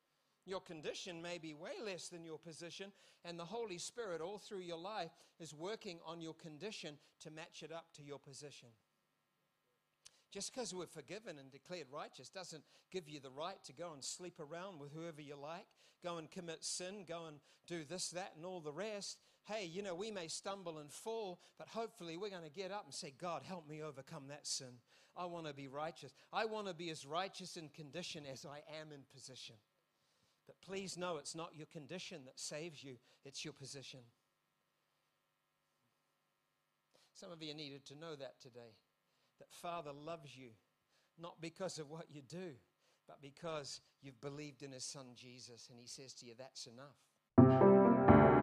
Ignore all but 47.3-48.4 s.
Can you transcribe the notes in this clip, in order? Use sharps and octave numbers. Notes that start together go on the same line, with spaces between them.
C3
G3
A#3
D2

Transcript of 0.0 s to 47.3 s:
Your condition may be way less than your position, and the Holy Spirit, all through your life, is working on your condition to match it up to your position. Just because we're forgiven and declared righteous doesn't give you the right to go and sleep around with whoever you like, go and commit sin, go and do this, that, and all the rest. Hey, you know, we may stumble and fall, but hopefully we're going to get up and say, God, help me overcome that sin. I want to be righteous. I want to be as righteous in condition as I am in position. Please know it's not your condition that saves you, it's your position. Some of you needed to know that today that Father loves you, not because of what you do, but because you've believed in His Son Jesus. And He says to you, That's enough.